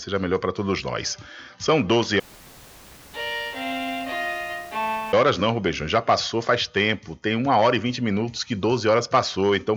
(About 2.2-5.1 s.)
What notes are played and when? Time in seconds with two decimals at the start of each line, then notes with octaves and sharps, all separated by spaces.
3.14 A#4 D5
3.54 C4 F5
4.05 F4 D#5
4.71 A3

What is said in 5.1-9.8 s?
horas, não, Rubejão, já passou faz tempo. Tem uma hora e 20 minutos que 12 horas passou. Então,